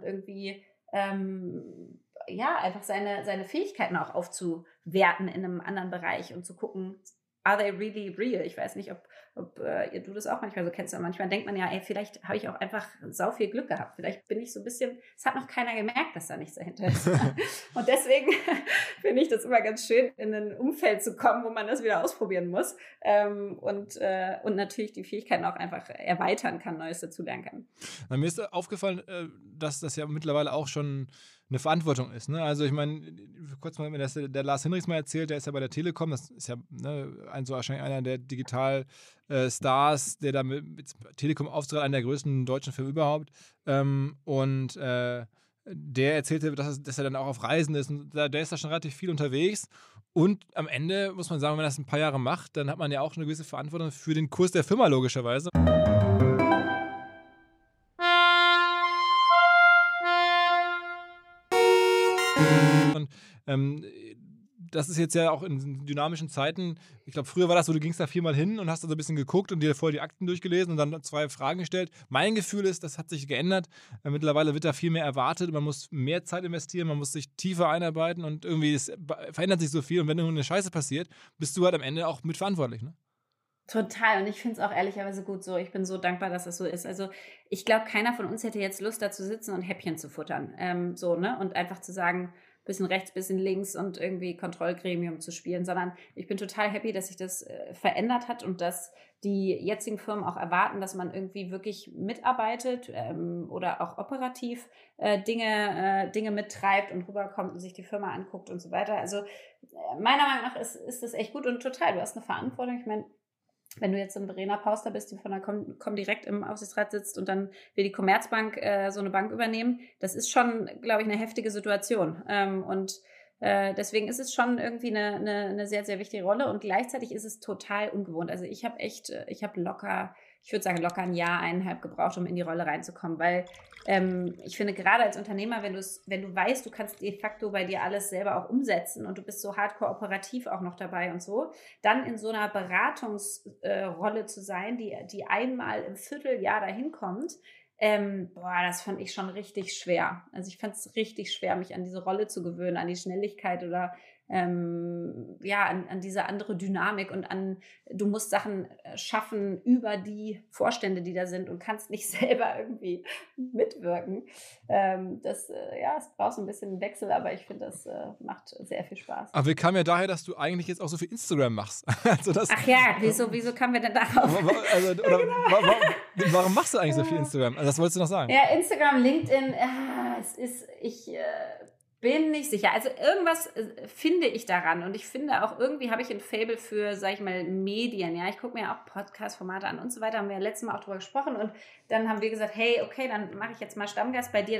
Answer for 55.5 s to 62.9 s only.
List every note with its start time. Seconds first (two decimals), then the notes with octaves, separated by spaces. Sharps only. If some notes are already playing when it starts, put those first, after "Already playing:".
55.55 E2
55.67 D#5
55.86 G#2
56.01 G2
56.20 C3
56.39 E4
56.51 G5
58.01 F4
58.83 C6
59.31 F5
60.03 F4
60.50 F5
61.52 F#4 A#4
62.18 C6 F6 A#6
62.36 D3 D#3 C#4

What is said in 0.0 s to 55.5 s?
irgendwie ähm, ja, einfach seine, seine Fähigkeiten auch aufzuwerten in einem anderen Bereich und zu gucken, are they really real? Ich weiß nicht, ob, ob äh, du das auch manchmal so kennst. Aber manchmal denkt man ja, ey, vielleicht habe ich auch einfach sau viel Glück gehabt. Vielleicht bin ich so ein bisschen, es hat noch keiner gemerkt, dass da nichts dahinter ist. und deswegen finde ich das immer ganz schön, in ein Umfeld zu kommen, wo man das wieder ausprobieren muss. Ähm, und, äh, und natürlich die Fähigkeiten auch einfach erweitern kann, Neues dazulernen kann. Na, mir ist aufgefallen, äh, dass das ja mittlerweile auch schon eine Verantwortung ist. Ne? Also ich meine, kurz mal, das der Lars Hinrichs mal erzählt, der ist ja bei der Telekom, das ist ja ne, ein, so wahrscheinlich einer der Digital-Stars, äh, der da mit, mit Telekom auftritt, einer der größten deutschen Filme überhaupt. Ähm, und äh, der erzählte, dass, dass, er dann auch auf Reisen ist und da, der ist da schon relativ viel unterwegs. Und am Ende muss man sagen, wenn man das ein paar Jahre macht, dann hat man ja auch eine gewisse Verantwortung für den Kurs der Firma logischerweise.